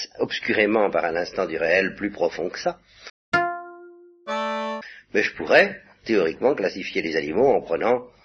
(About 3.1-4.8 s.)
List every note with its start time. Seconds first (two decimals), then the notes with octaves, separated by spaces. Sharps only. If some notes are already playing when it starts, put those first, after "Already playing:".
3.33 F4
4.28 A3 D5